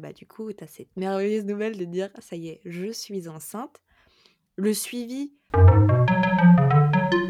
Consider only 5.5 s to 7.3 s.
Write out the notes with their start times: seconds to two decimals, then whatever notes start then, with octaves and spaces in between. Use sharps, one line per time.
5.54 F#2
5.68 G#2
5.89 B2
6.08 F#3
6.23 F#3
6.38 F3
6.58 C#3
6.71 D3
6.93 F#3
7.12 F4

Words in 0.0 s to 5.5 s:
bah, du coup, tu as cette merveilleuse nouvelle de dire ça y est, je suis enceinte Le suivi